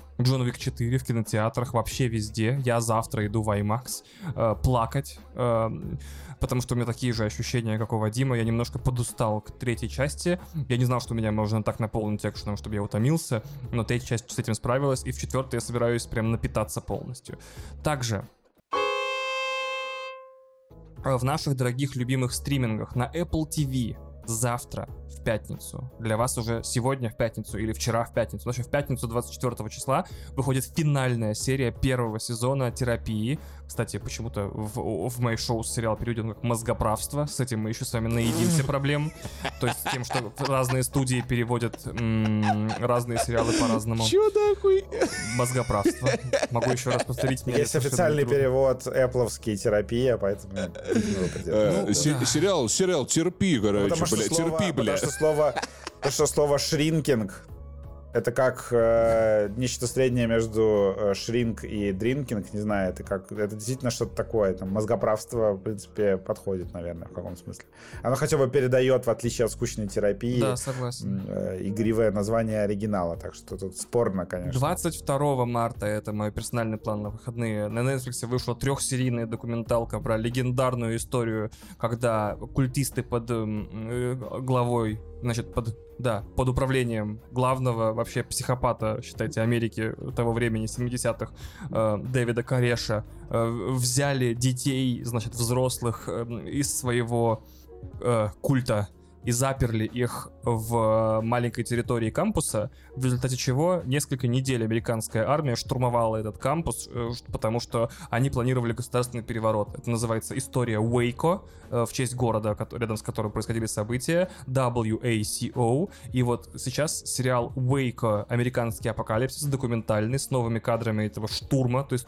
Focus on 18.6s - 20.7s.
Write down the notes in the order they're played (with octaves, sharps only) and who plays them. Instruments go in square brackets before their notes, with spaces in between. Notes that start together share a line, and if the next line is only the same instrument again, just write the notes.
[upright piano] G#4 B4 C#6 [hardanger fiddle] C5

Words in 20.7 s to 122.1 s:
э, в наших дорогих любимых стримингах на Apple TV завтра в пятницу, для вас уже сегодня в пятницу или вчера в пятницу, значит в пятницу 24 числа выходит финальная серия первого сезона терапии. Кстати, почему-то в, в мои шоу сериал переведен как мозгоправство, с этим мы еще с вами наедимся проблем. То есть с тем, что разные студии переводят м, разные сериалы по-разному. Чё нахуй? Мозгоправство. Могу еще раз повторить. Есть официальный перевод Эппловский терапия, поэтому... Э, Ну. Сериал, сериал, терпи, короче, бля, терпи, бля. Потому что слово, потому что слово шринкинг это как э, нечто среднее между э, шринк и дринкинг, не знаю, это как это действительно что-то такое, там мозгоправство, в принципе, подходит, наверное, в каком смысле. Оно хотя бы передает, в отличие от скучной терапии, Да, согласен. э, игривое название оригинала, так что тут спорно, конечно. 22 марта, это мой персональный план на выходные, на Netflix вышла трехсерийная документалка про легендарную историю, когда культисты под э, главой, значит, под, да, под управлением главного вообще психопата, считайте, Америки того времени, 70-х, э, Дэвида Кареша, э, взяли детей, значит, взрослых э, из своего э, культа и заперли их в маленькой территории кампуса, в результате чего несколько недель американская армия штурмовала этот кампус, э, потому что они планировали государственный переворот. Это называется история Уэйко, э, в честь города, рядом с которым происходили события, WACO. И вот сейчас сериал Уэйко «Американский апокалипсис», документальный, с новыми кадрами этого штурма, то есть